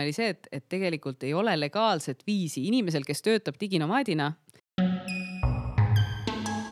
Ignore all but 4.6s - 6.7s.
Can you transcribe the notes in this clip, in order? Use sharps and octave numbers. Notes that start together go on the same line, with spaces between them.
F#3
D#7
B1
G#2
G6
A3
G#5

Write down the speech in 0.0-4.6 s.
oli see, et, et tegelikult ei ole legaalset viisi inimesel, kes töötab diginomaadina.